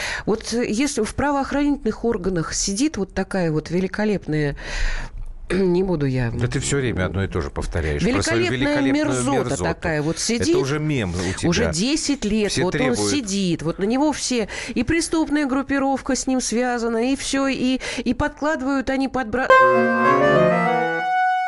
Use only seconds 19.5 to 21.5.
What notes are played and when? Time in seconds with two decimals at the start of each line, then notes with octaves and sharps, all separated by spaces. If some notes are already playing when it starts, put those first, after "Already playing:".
Already playing: C5
19.59 B2
19.74 A#3
19.89 B2
20.04 C#3 C#5
20.19 D2 D5
20.35 F3 D#5
20.50 A#3 E5
20.66 E3 F#5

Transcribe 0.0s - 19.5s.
Вот если в правоохранительных органах сидит вот такая вот великолепная не буду я. Да ты все время одно и то же повторяешь. Великолепная великолепную мерзота, мерзоту. такая вот сидит. Это уже мем у тебя. Уже 10 лет. Все вот требуют. он сидит. Вот на него все. И преступная группировка с ним связана, и все. И, и подкладывают они подбра...